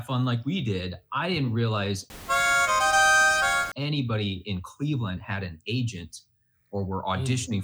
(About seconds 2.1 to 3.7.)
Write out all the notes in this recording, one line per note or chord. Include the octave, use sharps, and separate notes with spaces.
C#5 F5
C5 D#5
D#5 G5
D#5 G5
C#5 F5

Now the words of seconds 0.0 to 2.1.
fun like we did. I didn't realize